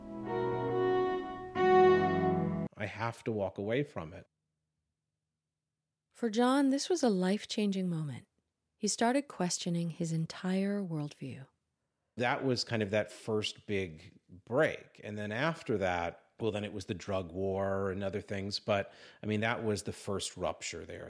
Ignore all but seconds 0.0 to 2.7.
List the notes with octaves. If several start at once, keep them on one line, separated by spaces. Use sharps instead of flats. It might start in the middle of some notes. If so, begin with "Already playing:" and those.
Already playing: B2 G#3 C#4 E4
F#4 A#4
F#4
F#2 E3 G#3 F#4